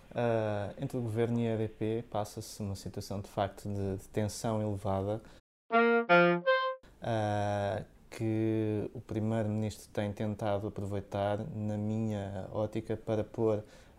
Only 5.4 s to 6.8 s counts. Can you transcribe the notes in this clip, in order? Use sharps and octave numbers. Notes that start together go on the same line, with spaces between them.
A#3
F3
C5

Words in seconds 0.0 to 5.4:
Uh, entre o Governo e a EDP passa-se uma situação de facto de, de tensão elevada